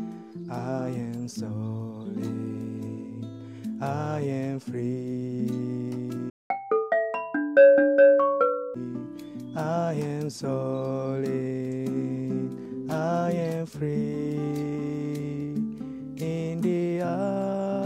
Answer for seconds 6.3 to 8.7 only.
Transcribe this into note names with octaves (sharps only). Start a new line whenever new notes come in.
G5
A4
E5
B5
D4
C#5
D4
C#5
C#6
B4